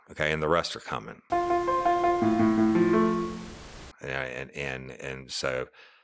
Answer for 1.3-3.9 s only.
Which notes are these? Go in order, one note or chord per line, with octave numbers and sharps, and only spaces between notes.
F4
F4
C5
F4
F4
A2
A2
A2
F3
A3